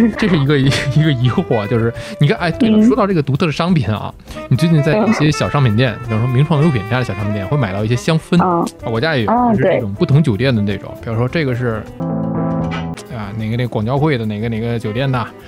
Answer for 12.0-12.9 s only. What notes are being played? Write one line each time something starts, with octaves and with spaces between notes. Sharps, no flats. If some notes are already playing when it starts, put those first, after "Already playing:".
Already playing: E3 C4
A2
E3 C4
E2